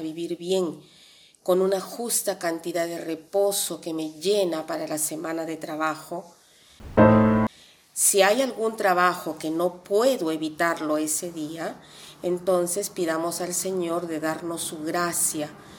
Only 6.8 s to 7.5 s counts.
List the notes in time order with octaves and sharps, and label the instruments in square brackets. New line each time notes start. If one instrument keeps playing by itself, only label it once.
[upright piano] A2 A3 D#4 A4 C5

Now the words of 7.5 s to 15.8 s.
si hay algún trabajo que no puedo evitarlo ese día, entonces pidamos al Señor de darnos su gracia